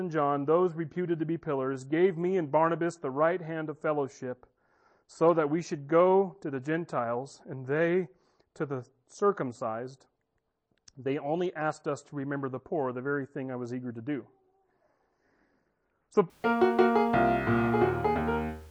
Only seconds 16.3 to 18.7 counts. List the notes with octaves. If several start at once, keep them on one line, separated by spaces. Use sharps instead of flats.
A#3 A#4
F#4
A#3 F#4
G#4
C2 F4
A#2
G#4
D#2 F#4
G#4
D#2
A#4